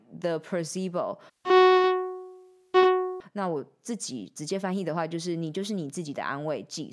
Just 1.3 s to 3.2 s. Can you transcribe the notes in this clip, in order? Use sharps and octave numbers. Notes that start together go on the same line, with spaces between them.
F#4
F#4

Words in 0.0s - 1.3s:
the placebo。